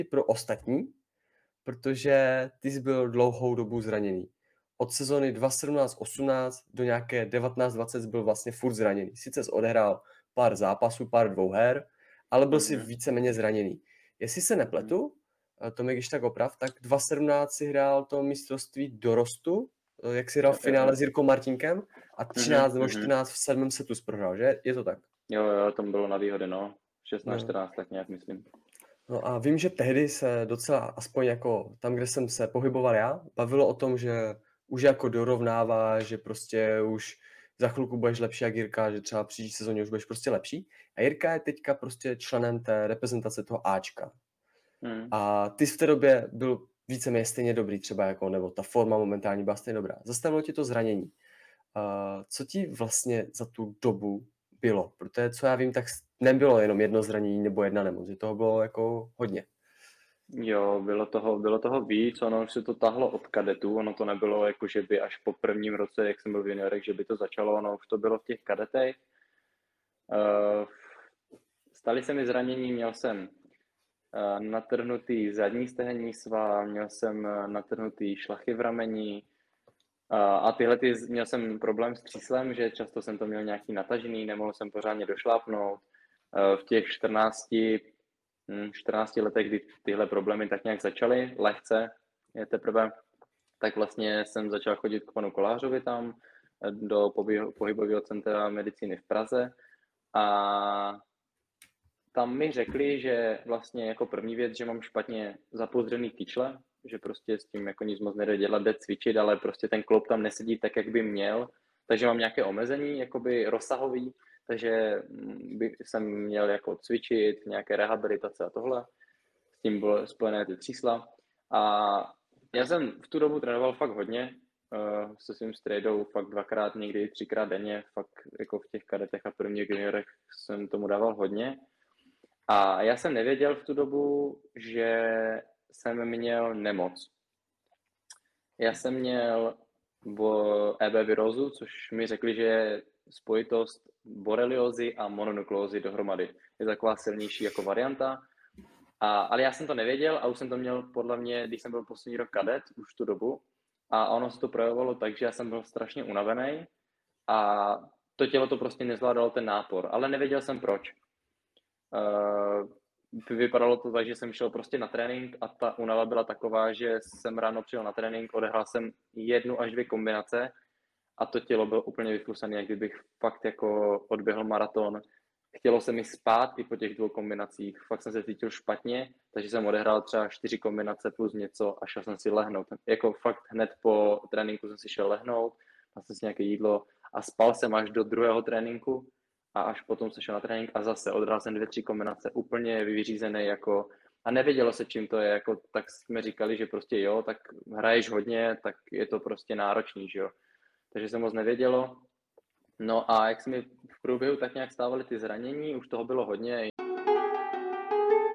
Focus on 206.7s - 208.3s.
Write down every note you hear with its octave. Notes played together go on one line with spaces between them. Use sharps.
F#4
F#4
G#4
G4
G4
F#4
G4
G#4
A4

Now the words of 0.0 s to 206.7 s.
pro ostatní, protože ty jsi byl dlouhou dobu zraněný. Od sezony 2017-18 do nějaké 19-20 byl vlastně furt zraněný. Sice odehrál pár zápasů, pár dvouher, ale byl si mhm. víceméně zraněný. Jestli se nepletu, to mi když tak oprav, tak 2017 si hrál to mistrovství dorostu, jak si hrál v finále s Jirkou Martinkem a 13 mhm, nebo 14 mhm. v sedmém setu prohrál, že? Je to tak? Jo, jo, tam bylo na výhody, no. 16-14, no. tak nějak myslím. No a vím, že tehdy se docela, aspoň jako tam, kde jsem se pohyboval já, bavilo o tom, že už jako dorovnává, že prostě už za chvilku budeš lepší jak Jirka, že třeba příští sezóně už budeš prostě lepší. A Jirka je teďka prostě členem té reprezentace toho Ačka. Hmm. A ty jsi v té době byl víceméně stejně dobrý třeba, jako, nebo ta forma momentálně byla stejně dobrá. Zastavilo ti to zranění. Uh, co ti vlastně za tu dobu bylo? Protože co já vím, tak nebylo jenom jedno zranění nebo jedna nemoc, že toho bylo jako hodně. Jo, bylo toho, bylo toho víc, ono už se to tahlo od kadetů, ono to nebylo jako, že by až po prvním roce, jak jsem byl v juniorech, že by to začalo, ono už to bylo v těch kadetech. Uh, stali se mi zranění, měl jsem uh, natrhnutý zadní stehenní sval, měl jsem natrhnutý šlachy v rameni, a tyhle ty, měl jsem problém s tříslem, že často jsem to měl nějaký natažený, nemohl jsem pořádně došlápnout. V těch 14, 14 hm, letech, kdy tyhle problémy tak nějak začaly, lehce je teprve, tak vlastně jsem začal chodit k panu Kolářovi tam do pohybového centra medicíny v Praze a tam mi řekli, že vlastně jako první věc, že mám špatně zapozdřený kyčle, že prostě s tím jako nic moc nejde dělat, jde cvičit, ale prostě ten klop tam nesedí tak, jak by měl, takže mám nějaké omezení, jakoby rozsahový, takže by jsem měl jako cvičit, nějaké rehabilitace a tohle, s tím bylo spojené ty třísla a já jsem v tu dobu trénoval fakt hodně, uh, se svým strejdou fakt dvakrát, někdy třikrát denně, fakt jako v těch kadetech a prvních juniorech jsem tomu dával hodně. A já jsem nevěděl v tu dobu, že jsem měl nemoc. Já jsem měl EB virózu, což mi řekli, že je spojitost boreliozy a mononuklózy dohromady. Je taková silnější jako varianta. A, ale já jsem to nevěděl a už jsem to měl podle mě, když jsem byl poslední rok kadet, už tu dobu. A ono se to projevovalo tak, že já jsem byl strašně unavený a to tělo to prostě nezvládalo ten nápor, ale nevěděl jsem proč. Uh, vypadalo to tak, že jsem šel prostě na trénink a ta únava byla taková, že jsem ráno přijel na trénink, odehrál jsem jednu až dvě kombinace a to tělo bylo úplně vyflusané, jak kdybych fakt jako odběhl maraton. Chtělo se mi spát i po těch dvou kombinacích, fakt jsem se cítil špatně, takže jsem odehrál třeba čtyři kombinace plus něco a šel jsem si lehnout. Jako fakt hned po tréninku jsem si šel lehnout, dal jsem si nějaké jídlo a spal jsem až do druhého tréninku, a až potom se šel na trénink a zase odhrál jsem dvě, tři kombinace úplně vyřízené jako a nevědělo se, čím to je, jako, tak jsme říkali, že prostě jo, tak hraješ hodně, tak je to prostě náročný, že jo. Takže se moc nevědělo. No a jak jsme v průběhu tak nějak stávaly ty zranění, už toho bylo hodně,